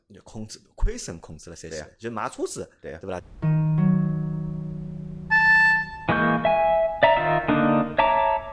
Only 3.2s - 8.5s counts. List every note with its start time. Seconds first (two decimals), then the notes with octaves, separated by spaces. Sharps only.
3.42 D#3 D#7
3.78 F#3
5.31 A5
6.09 E3 G#3 A#3 C#6 G6
6.45 E5 G#5
7.03 D5 E5 A#5
7.17 D#3 D#4 F4 E5
7.48 D3 A#3 D4 D#4
7.98 C#5 E5 A5 A#5 D6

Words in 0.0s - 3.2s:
就控制亏损控制了三千万，就买车子，对对勿啦？